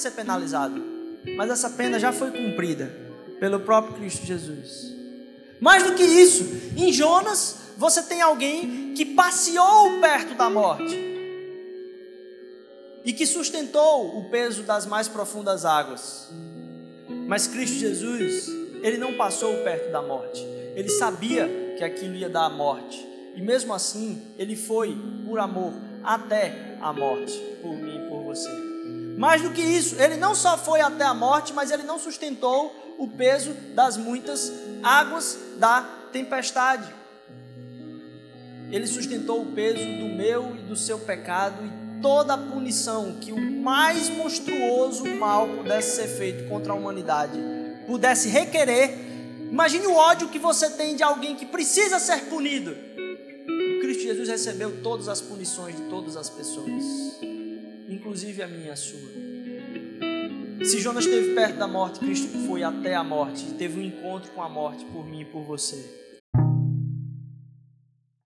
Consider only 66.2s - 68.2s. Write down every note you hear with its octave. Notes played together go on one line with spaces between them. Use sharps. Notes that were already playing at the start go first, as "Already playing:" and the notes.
B2 D#3